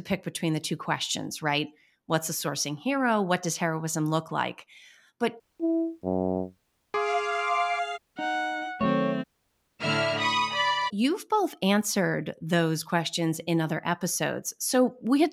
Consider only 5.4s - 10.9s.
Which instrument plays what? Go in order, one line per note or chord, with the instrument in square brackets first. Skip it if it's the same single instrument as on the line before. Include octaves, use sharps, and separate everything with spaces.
[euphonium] E4
F#2
[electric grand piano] G#4 [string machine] F5 [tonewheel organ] C6 D6
[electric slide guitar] D#4 [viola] F#5
[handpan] D#3 F#3 A3 [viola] C4 [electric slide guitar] C#5
[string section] A2 D3 E4 E5 F6
B5 C#6 D#6
D5 B5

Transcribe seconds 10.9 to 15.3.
you've both answered those questions in other episodes. So we had